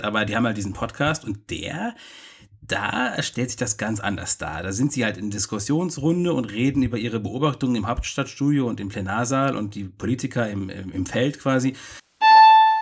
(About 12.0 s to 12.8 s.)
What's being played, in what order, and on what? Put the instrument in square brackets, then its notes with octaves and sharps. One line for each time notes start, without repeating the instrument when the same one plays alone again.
[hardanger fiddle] A5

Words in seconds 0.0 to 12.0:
Aber die haben halt diesen Podcast und der da stellt sich das ganz anders dar. Da sind sie halt in Diskussionsrunde und reden über ihre Beobachtungen im Hauptstadtstudio und im Plenarsaal und die Politiker im, im, im Feld quasi